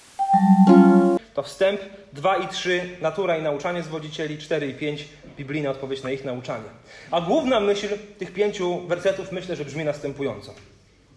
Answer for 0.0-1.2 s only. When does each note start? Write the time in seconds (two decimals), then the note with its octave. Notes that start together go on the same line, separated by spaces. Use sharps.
0.19 G5
0.33 F#3 G3 A5
0.67 C#4 F4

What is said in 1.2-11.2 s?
to wstęp 2 i 3, natura i nauczanie zwodzicieli, 4 i 5, biblijna odpowiedź na ich nauczanie. A główna myśl tych pięciu wersetów myślę, że brzmi następująco.